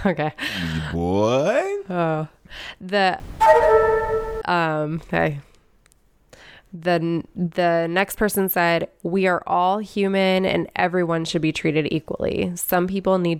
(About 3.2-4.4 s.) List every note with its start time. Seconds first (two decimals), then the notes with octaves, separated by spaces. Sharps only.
3.41 A5
3.47 D#5
3.54 A#4
3.61 D5
3.68 A4